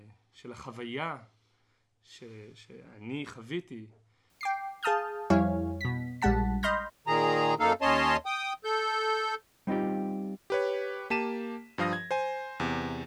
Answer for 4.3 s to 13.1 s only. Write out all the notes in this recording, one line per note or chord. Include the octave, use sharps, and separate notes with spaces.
G5 D6 C7
G#4 F5 A5 D#6 F6 G6
F2 G3 E4 C#5 F5 G#5
B2 B6
A#1 G3 G#3 F#5 A5 B6
D#5 B5 C6 F6 G6 A#6
A#2 D#3 G#4 A#5
F#2 A#3 D#4 A4 F5
D#2 C#4 C#5 D#5 A5 C6
G5 D#6
A4 G6
G3 C4 D#4 F4 G4
G4 B4 C#5
A#3 G4 A5 B6 D#7 E7
G2 F3 F5 D#6 A#6
G#6
C5 G#5
E2 C3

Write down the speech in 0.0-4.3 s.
של החוויה ש, שאני חוויתי